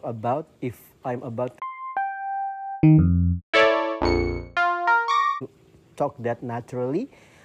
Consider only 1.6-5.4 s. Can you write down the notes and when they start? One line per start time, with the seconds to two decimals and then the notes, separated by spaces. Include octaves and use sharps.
1.62 C6
1.97 G5
2.83 D#3
2.99 F2
3.54 E4 A4 C#5 D5
4.01 A#1 F2 C#7
4.57 F4
4.87 A#4
5.08 C#6 D6 A#6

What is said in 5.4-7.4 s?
to talk that naturally.